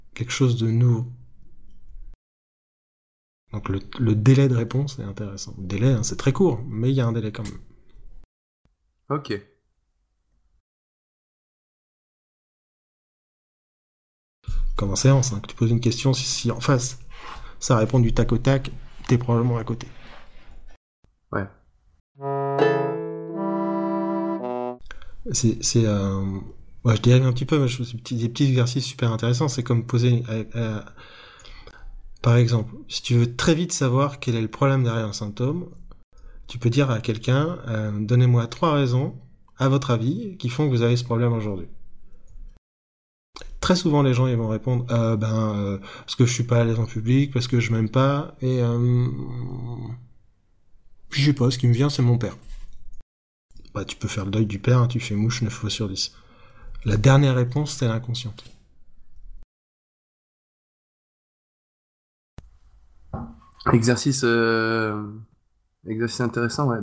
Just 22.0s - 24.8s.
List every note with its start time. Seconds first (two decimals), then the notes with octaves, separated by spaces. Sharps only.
22.18 C#3
22.59 E3 A4
23.30 G3 E4
24.39 B2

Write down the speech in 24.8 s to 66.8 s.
C'est, euh... ouais, je dérive un petit peu, mais je fais des petits exercices super intéressants. C'est comme poser, euh, euh, par exemple, si tu veux très vite savoir quel est le problème derrière un symptôme, tu peux dire à quelqu'un, euh, donnez-moi trois raisons, à votre avis, qui font que vous avez ce problème aujourd'hui. Très souvent, les gens ils vont répondre, euh, ben, euh, parce que je suis pas à l'aise en public, parce que je m'aime pas, et puis je sais pas, ce qui me vient, c'est mon père. Bah, tu peux faire le deuil du père, hein, tu fais mouche 9 fois sur 10. La dernière réponse, c'est l'inconsciente. Exercice Exercice intéressant, ouais.